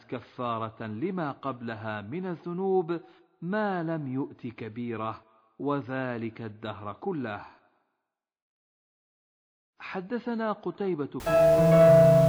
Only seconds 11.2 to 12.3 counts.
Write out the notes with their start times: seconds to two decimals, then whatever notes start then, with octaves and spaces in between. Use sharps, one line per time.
11.26 D#2 E5 G#5
11.57 E3
11.71 C#5 E5
11.86 C#3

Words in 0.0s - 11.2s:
كفارة لما قبلها من الذنوب ما لم يؤت كبيره وذلك الدهر كله. حدثنا قتيبة